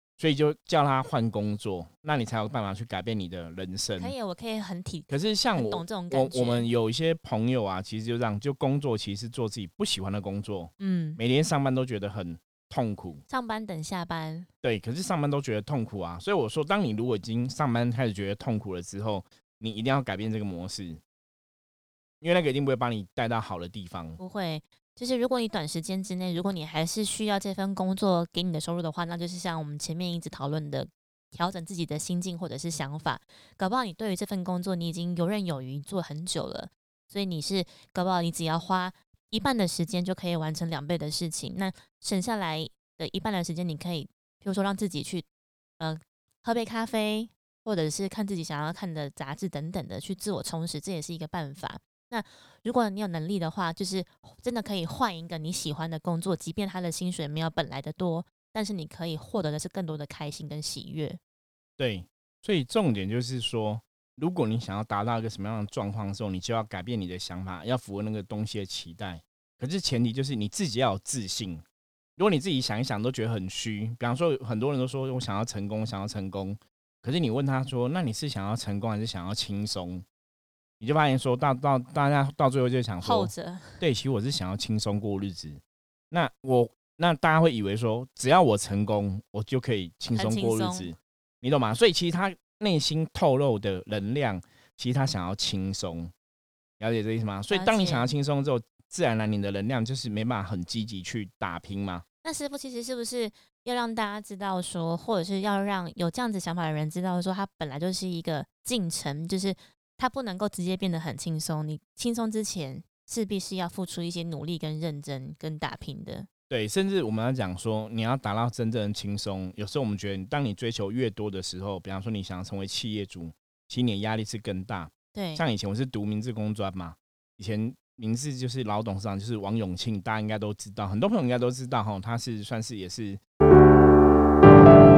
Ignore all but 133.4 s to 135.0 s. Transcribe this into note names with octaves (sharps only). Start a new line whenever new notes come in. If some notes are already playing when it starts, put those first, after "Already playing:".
Already playing: D2 D3 G4 A4
D2 D3 F#4
A1 G2 D3 G4
E5